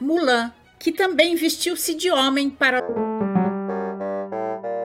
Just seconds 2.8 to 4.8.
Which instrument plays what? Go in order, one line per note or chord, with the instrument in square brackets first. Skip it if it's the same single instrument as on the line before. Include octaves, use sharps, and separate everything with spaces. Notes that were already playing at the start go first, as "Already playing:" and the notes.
Already playing: [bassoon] F2
[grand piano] A#3
A3
G3
F#3
G3
[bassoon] F#2
G2
A2
A#2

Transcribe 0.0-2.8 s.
Mulan, que também vestiu-se de homem para